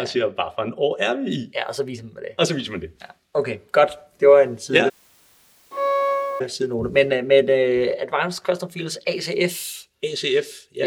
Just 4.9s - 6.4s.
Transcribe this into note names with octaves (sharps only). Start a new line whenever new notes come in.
C#5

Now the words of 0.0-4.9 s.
siger, hvad for en år er vi i, Ja, og så viser man det. og så viser man det. Ja. Okay, godt. Det var en side, ja.